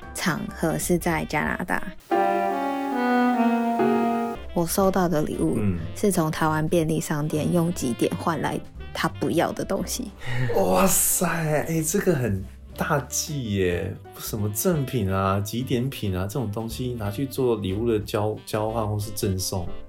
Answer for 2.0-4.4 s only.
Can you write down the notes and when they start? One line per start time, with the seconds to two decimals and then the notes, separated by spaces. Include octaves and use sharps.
2.11 G3 F4 G4
2.53 C#4
2.95 B3
3.37 A#3
3.79 A#3 F#4 G#4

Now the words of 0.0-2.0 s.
场合是在加拿大，